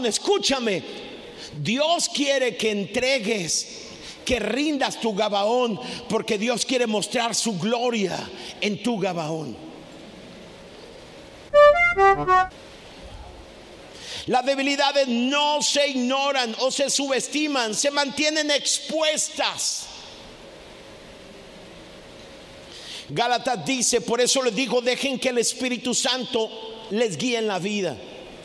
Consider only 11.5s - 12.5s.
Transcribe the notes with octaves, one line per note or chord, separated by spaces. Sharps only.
D5
F5
G4
D3
F#4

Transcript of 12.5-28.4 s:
Las debilidades no se ignoran o se subestiman, se mantienen expuestas. Gálatas dice, por eso les digo, dejen que el Espíritu Santo les guíe en la vida.